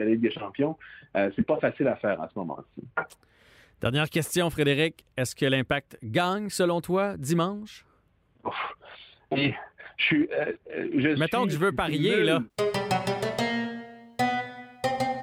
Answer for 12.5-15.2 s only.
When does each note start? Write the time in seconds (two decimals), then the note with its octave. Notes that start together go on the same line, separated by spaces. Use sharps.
12.58 G#3
12.74 G3
12.91 F#3
13.07 G3
13.22 A3
13.38 A#3
14.19 B3
14.84 C4
15.00 C4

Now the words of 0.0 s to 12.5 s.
la Ligue des champions. Euh, c'est pas facile à faire en ce moment-ci. Dernière question, Frédéric. Est-ce que l'impact gagne, selon toi, dimanche? Je suis, euh, je Mettons que je veux parier, là.